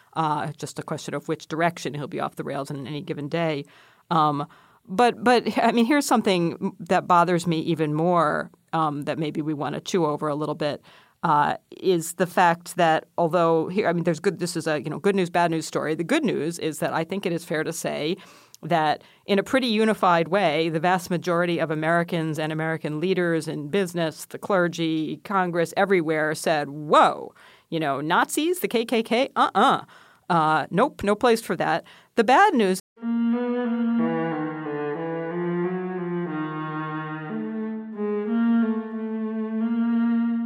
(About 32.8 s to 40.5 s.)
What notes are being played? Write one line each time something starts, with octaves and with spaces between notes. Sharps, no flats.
A#3
B3
A#3
E3
D#3
D3
E3
F3
F#3
F3
D#3
A3
G#3
A#3
A3
A3
A#3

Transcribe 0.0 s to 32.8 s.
Uh, just a question of which direction he'll be off the rails in any given day. Um, but but I mean, here's something that bothers me even more um, that maybe we want to chew over a little bit uh, is the fact that although here, I mean, there's good. This is a you know good news, bad news story. The good news is that I think it is fair to say that in a pretty unified way, the vast majority of Americans and American leaders in business, the clergy, Congress, everywhere said, "Whoa, you know, Nazis, the KKK, uh-uh." Uh, nope, no place for that. The bad news